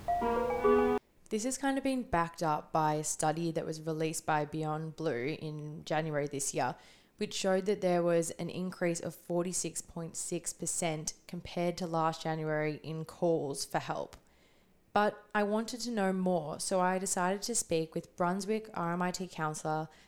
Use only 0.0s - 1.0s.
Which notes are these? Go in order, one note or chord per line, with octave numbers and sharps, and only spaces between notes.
F5
A#3 F4
B4
G#5
B3 G#4
G#5